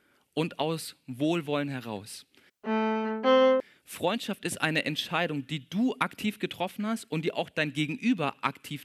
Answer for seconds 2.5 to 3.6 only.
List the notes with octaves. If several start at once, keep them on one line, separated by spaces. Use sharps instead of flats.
A3
C4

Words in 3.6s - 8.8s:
Freundschaft ist eine Entscheidung, die du aktiv getroffen hast und die auch dein Gegenüber aktiv